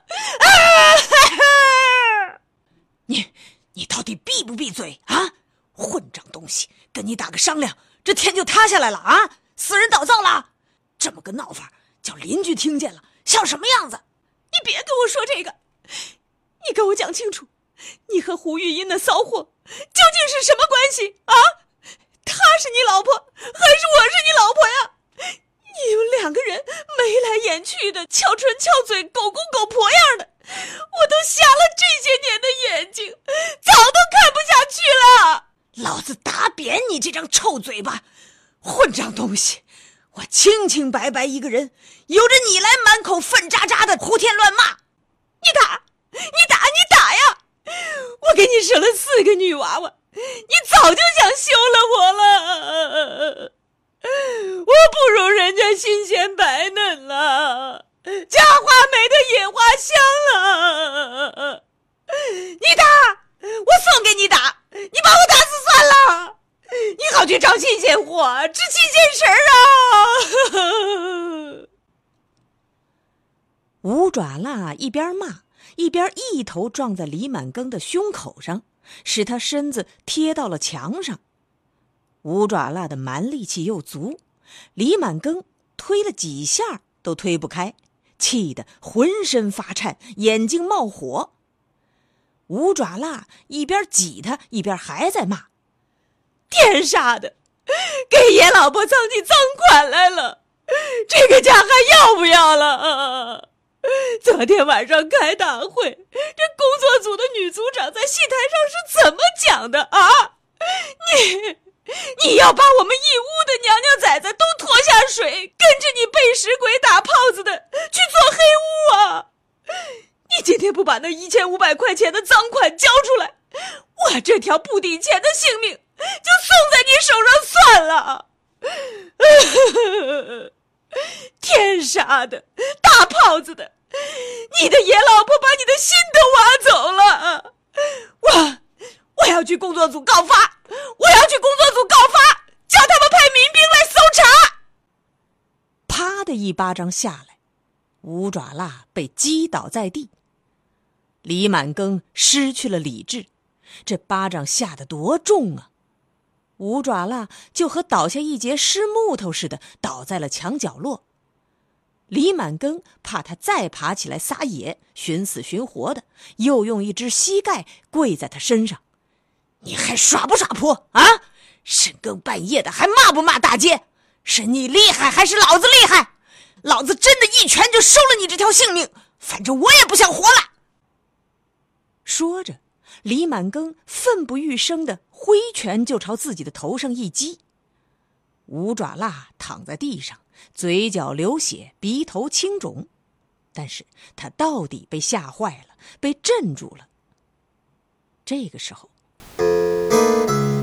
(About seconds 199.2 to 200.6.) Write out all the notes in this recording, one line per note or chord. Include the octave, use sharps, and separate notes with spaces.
F2
A3 A#3 D4 D#4 B4 G#5
C#2 E5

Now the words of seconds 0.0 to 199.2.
啊！你你到底闭不闭嘴啊？混账东西，跟你打个商量，这天就塌下来了啊！死人倒灶了，这么个闹法！”叫邻居听见了，像什么样子？你别跟我说这个，你跟我讲清楚，你和胡玉英那骚货究竟是什么关系啊？她是你老婆，还是我是你老婆呀？你们两个人眉来眼去的，翘唇翘嘴，狗公狗婆样的，我都瞎了这些年的眼睛，早都看不下去了。老子打扁你这张臭嘴巴，混账东西！我清清白白一个人，由着你来满口粪渣渣的胡天乱骂，你打，你打，你打呀！我给你生了四个女娃娃，你早就想休了我了。我不如人家新鲜白嫩了，家花美的野花香了。你打，我送给你打，你把我打死算了。你好，去找新鲜货，治新鲜神儿啊！五爪蜡一边骂，一边一头撞在李满庚的胸口上，使他身子贴到了墙上。五爪蜡的蛮力气又足，李满庚推了几下都推不开，气得浑身发颤，眼睛冒火。五爪蜡一边挤他，一边还在骂。天杀的，给爷老婆藏起赃款来了，这个家还要不要了？昨天晚上开大会，这工作组的女组长在戏台上是怎么讲的啊？你，你要把我们义乌的娘娘崽崽都拖下水，跟着你背时鬼打炮子的去做黑屋啊？你今天不把那一千五百块钱的赃款交出来，我这条不抵钱的性命就送在你手上算了。天杀的，大炮子的！你的野老婆把你的心都挖走了，我我要去工作组告发，我要去工作组告发，叫他们派民兵来搜查。啪的一巴掌下来，五爪蜡被击倒在地。李满庚失去了理智，这巴掌下得多重啊！五爪蜡就和倒下一截湿木头似的，倒在了墙角落。李满庚怕他再爬起来撒野，寻死寻活的，又用一只膝盖跪在他身上：“你还耍不耍泼啊？深更半夜的还骂不骂大街？是你厉害还是老子厉害？老子真的一拳就收了你这条性命！反正我也不想活了。”说着，李满庚奋不欲生的挥拳就朝自己的头上一击。五爪蜡躺在地上。嘴角流血，鼻头青肿，但是他到底被吓坏了，被镇住了。这个时候，